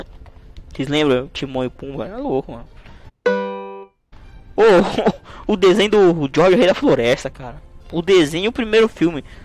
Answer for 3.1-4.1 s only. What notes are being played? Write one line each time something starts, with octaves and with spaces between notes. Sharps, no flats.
G3 B4